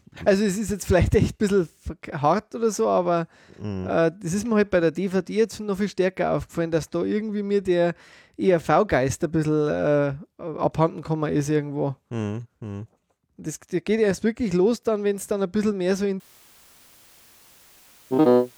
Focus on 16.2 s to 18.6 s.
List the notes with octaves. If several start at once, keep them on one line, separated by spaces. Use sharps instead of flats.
C3
D#3
B2